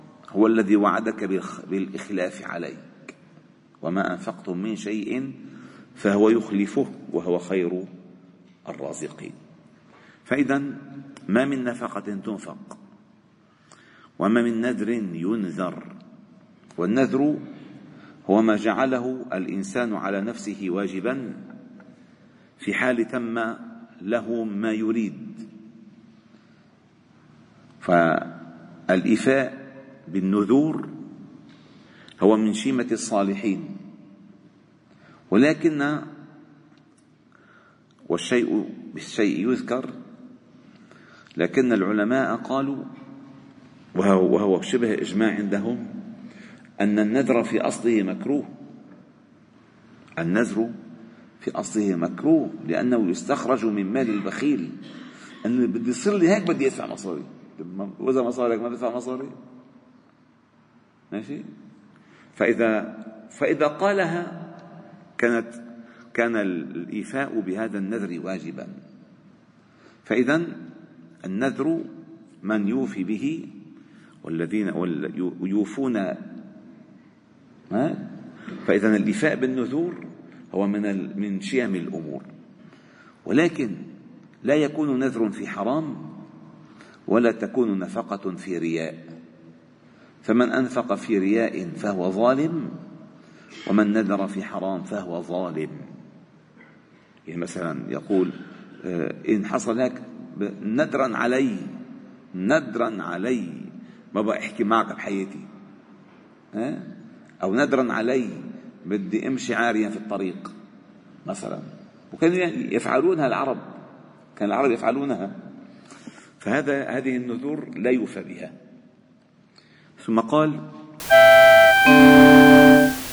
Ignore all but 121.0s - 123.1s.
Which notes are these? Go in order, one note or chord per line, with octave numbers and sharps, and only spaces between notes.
E5 G5
D3 C4 D5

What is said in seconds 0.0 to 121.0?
هو الذي وعدك بالإخلاف عليك. وما أنفقتم من شيء فهو يخلفه وهو خير الرازقين. فإذا ما من نفقة تنفق وما من نذر ينذر. والنذر هو ما جعله الإنسان على نفسه واجبا في حال تم له ما يريد. فالإفاء بالنذور هو من شيمة الصالحين. ولكن والشيء بالشيء يذكر لكن العلماء قالوا وهو, وهو شبه إجماع عندهم أن النذر في أصله مكروه. النذر في أصله مكروه لأنه يستخرج من مال البخيل. أنه بدي يصير لي هيك بدي أدفع مصاري. وإذا مصاريك ما بدفع مصاري؟ ماشي؟ فإذا فإذا قالها كانت كان الإيفاء بهذا النذر واجبا. فإذا النذر من يوفي به والذين يوفون فإذا الإيفاء بالنذور هو من من شيم الأمور. ولكن لا يكون نذر في حرام ولا تكون نفقة في رياء. فمن أنفق في رياء فهو ظالم ومن نذر في حرام فهو ظالم. يعني مثلا يقول آه، إن حصل هيك ندرا علي ندرا علي. ما بقى أحكي معك بحياتي. ها؟ أو ندرا علي بدي أمشي عاريا في الطريق مثلا. وكانوا يفعلونها العرب. كان العرب يفعلونها. فهذا هذه النذور لا يوفى بها. ثم قال